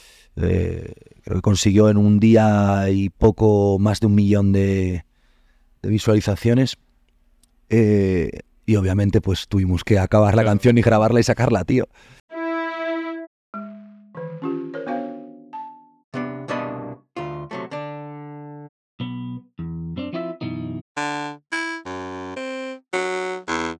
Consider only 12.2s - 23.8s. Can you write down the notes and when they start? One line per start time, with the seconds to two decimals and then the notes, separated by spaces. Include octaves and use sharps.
12.33 E4
13.54 G#3
14.15 D#3 E3
14.42 C#4 F4 G4
14.74 A#4 C5 C#5
14.87 B3 D4 F#4 C5 C#5 F5
15.53 A5
16.14 C3 B3 D4
16.48 C2 B2 A#3 D4 D#5 B5
17.16 D2 F4
17.51 C3 F#3 A3
17.71 D3 D4
19.00 B1 B3
19.59 E2
19.96 F#2 C4 D4
20.13 F3 C4 E4 F4 D5 E5
20.41 F#2 B2 E3 D#4
20.96 D3
21.52 E4
21.85 F#2
22.36 C4
22.93 F#3
23.48 E2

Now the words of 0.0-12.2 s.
Eh, creo que consiguió en un día y poco más de un millón de, de visualizaciones. Eh, y obviamente pues tuvimos que acabar la canción y grabarla y sacarla, tío.